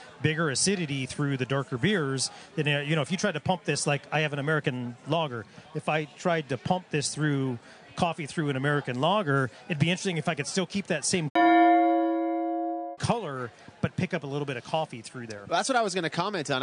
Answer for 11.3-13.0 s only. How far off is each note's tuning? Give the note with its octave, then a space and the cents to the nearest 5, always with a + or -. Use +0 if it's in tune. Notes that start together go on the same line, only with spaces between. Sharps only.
E4 +0 C#5 +0 F5 +10